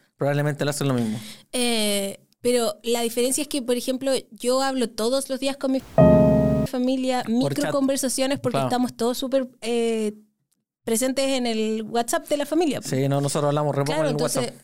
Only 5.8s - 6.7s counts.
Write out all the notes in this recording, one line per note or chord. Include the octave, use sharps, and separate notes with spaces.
D2 C3 F3 G#3 D#5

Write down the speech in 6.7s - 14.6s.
familia, micro chat. conversaciones, porque Claro. estamos todos súper eh, presentes en el WhatsApp de la familia. Sí, no, nosotros hablamos re poco Claro, en el entonces, WhatsApp.